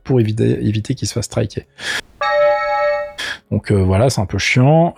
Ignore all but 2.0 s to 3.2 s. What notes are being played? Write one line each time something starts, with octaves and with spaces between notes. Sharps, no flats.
D5 G#5 E6 A#6 C#7